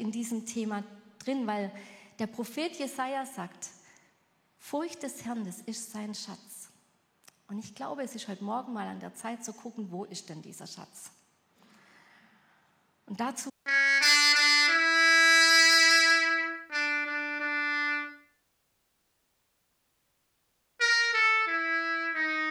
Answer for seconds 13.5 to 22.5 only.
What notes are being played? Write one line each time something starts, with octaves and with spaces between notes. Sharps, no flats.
C#4
D4
D4
E4
D4
D4
D4
A#4
A4
E4
D#4